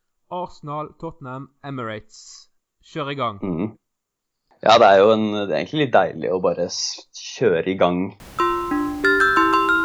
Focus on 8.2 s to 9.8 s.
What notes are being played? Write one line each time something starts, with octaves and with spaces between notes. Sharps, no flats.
F4 C6 E6
D4
G4 F6 A6
E6 G6
E4 C6 E6
C6 E6
F6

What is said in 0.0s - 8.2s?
Arsenal, Tottenham, Emirates. Kjør i gang. Mm. Ja, det er jo en, det er egentlig litt deilig å bare kjøre i gang